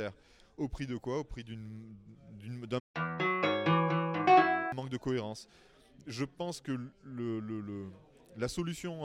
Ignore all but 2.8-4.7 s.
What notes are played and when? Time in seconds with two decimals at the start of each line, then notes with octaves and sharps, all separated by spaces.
2.96 E2
3.20 F#3
3.43 G#2 C#5
3.66 E3
3.90 E3
4.14 G#2
4.27 F#4
4.37 F#2 E4